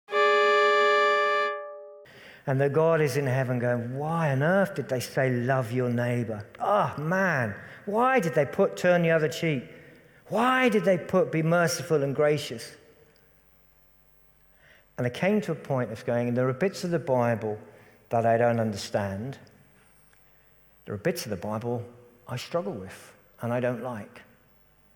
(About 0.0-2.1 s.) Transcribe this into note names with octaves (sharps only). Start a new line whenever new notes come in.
G#4 D5